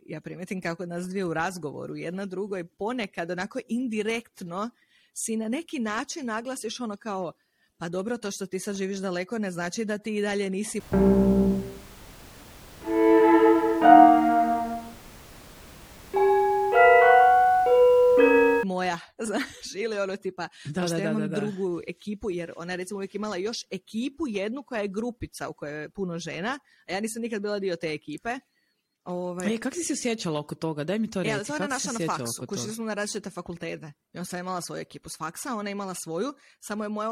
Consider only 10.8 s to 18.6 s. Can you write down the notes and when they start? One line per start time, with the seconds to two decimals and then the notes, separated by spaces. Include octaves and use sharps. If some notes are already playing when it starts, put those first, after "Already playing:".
10.92 B1 G3
12.85 E4 A4
13.82 A#3 D#4 F5 F#5
16.14 G4 G#5
16.72 A#4 B4 F5 F6 B6
17.01 F#5 C#6 F#6
17.66 B4
18.17 C#4 A#4 G#6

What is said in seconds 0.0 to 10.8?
Ja primetim kako nas dvije u razgovoru jedna drugoj ponekad onako indirektno si na neki način naglasiš ono kao pa dobro, to što ti sad živiš daleko ne znači da ti i dalje nisi